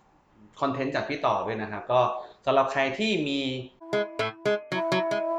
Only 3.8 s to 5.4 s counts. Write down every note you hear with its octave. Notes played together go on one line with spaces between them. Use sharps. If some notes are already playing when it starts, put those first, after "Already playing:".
Already playing: E4
G#3
A2 A3
G#3
F#3 E4
F#3
G#3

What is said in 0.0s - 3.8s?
คอนเทนต์จากพี่ต่อด้วยนะครับ ก็สำหรับใครที่มี